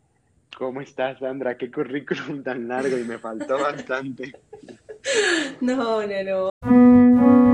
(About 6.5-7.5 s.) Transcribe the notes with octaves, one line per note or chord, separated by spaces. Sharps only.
B3
B3 C#4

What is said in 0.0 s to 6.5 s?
¿Cómo estás, Sandra? Qué currículum tan largo y me faltó bastante. No, no, no.